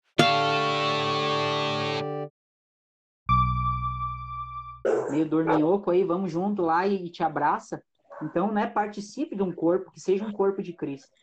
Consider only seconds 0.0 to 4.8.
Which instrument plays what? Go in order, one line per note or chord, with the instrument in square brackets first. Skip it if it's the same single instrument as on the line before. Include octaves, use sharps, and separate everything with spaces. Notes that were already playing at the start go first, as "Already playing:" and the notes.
[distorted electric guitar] A2 A4 [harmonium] D3 G4 D5 [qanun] F5 [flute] C#6
[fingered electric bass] B1 [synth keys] D6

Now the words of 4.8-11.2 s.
meio dorminhoco aí, vamos junto lá e, e te abraça. Então, né, participe de um corpo que seja um corpo de Cristo.